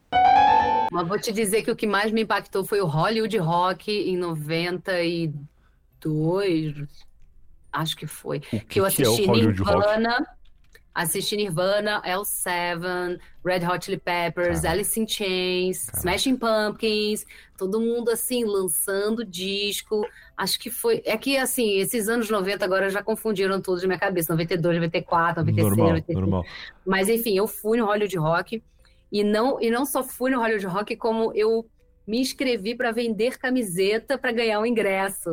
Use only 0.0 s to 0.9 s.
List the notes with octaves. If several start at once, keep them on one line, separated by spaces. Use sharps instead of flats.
F#5
G5
G#5
A5
A5